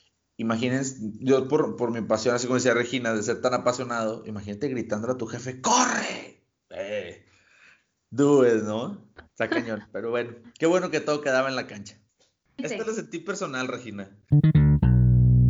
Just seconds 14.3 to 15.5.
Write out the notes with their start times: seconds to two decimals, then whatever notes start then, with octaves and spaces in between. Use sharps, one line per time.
14.32 D3
14.44 D#3
14.55 D2 D3
14.82 B1 B2